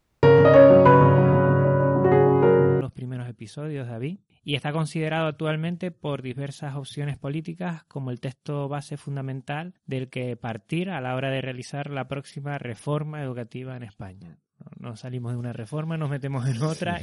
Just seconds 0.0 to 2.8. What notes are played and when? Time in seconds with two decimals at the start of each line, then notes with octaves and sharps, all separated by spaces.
0.23 C#3 A#4
0.38 C#3
0.45 D#5
0.54 C#4 C#5
0.70 F#3
0.85 C#3 B4
1.01 C#3
1.18 F#3
1.32 C#3
1.48 C#3
1.65 C#4
1.80 C#4
1.96 F#3
2.04 F#4
2.11 C#3 G#4
2.27 C#4
2.42 F#3 A#4
2.58 C#3